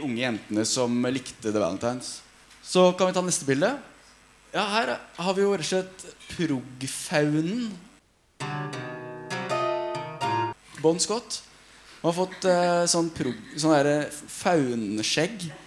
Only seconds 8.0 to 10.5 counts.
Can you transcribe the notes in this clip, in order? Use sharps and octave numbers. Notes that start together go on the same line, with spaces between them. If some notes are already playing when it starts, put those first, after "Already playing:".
D3 F#3 G3 F#4
B2 D#3
F#3 G3 C4 F#4
A3 F4 D#5
D#3
A2 G3 F4 A#5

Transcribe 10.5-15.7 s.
Bon Scott. Han har fått eh, sånn, prog, sånn der faunskjegg.